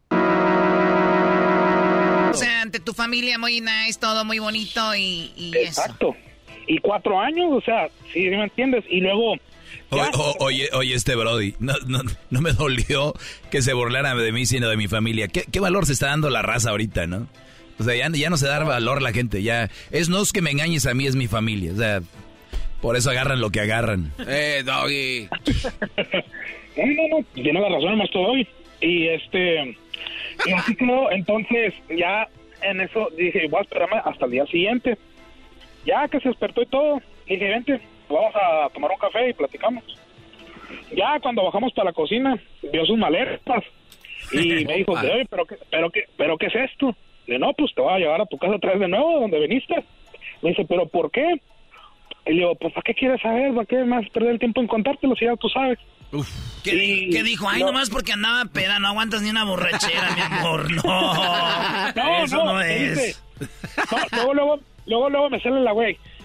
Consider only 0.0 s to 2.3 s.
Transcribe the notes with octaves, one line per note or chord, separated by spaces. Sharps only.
E3 F#3 A#3 D#4 E4